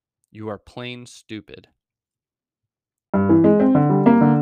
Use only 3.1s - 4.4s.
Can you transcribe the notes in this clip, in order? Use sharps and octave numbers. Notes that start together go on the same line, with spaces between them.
G2
E3
G#3
C4
D3
G3
A#3
D3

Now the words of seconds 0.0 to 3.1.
you are plain stupid.